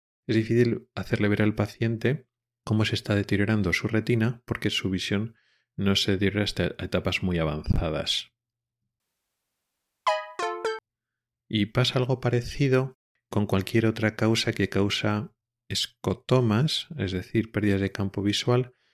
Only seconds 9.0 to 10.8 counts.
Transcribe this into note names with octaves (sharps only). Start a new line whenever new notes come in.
D#5 G#5 B5
F4 A4
A4 G6